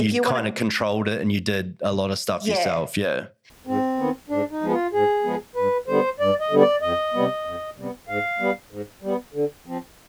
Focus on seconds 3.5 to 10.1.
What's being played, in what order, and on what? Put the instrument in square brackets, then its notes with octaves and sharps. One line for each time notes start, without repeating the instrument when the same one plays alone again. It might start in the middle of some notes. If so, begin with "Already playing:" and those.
[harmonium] G#2 C4
D#3 B3
G#2 D4
D#4
F3 G#3 B3
F4
G#2 G#4
F3 G#3 B3
G2 B4
D3 G3 B3 C5
G2 D5
D#5
D3 G3 B3
D5
F2 D#5
C3 G3 B3
F2
C3 G3 B3
G#2 F5
G3 B3
G#2
G3 B3
D3
F3 C4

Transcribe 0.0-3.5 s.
You, you kind of controlled it and you did a lot of stuff Yeah. yourself. Yeah.